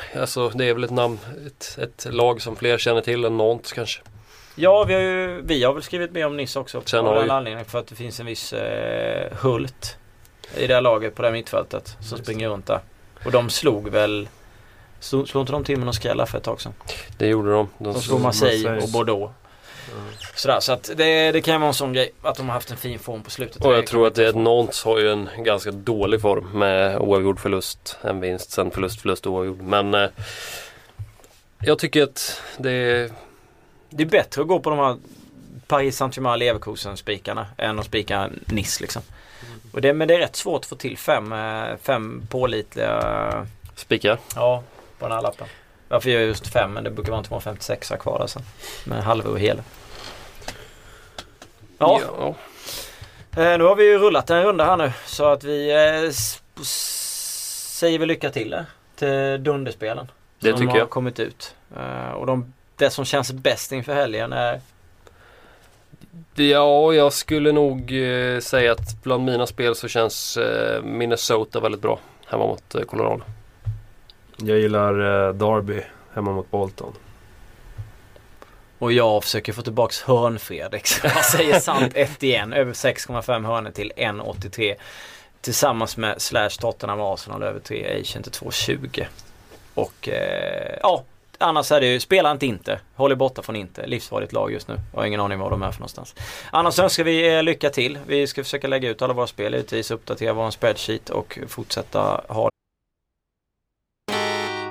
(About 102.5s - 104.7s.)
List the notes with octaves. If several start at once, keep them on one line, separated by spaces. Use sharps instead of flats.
G#2 G#3 F#4 G4 A4 A#5